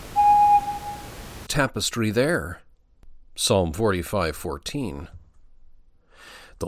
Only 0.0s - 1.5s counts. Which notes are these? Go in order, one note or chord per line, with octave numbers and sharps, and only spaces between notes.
G#5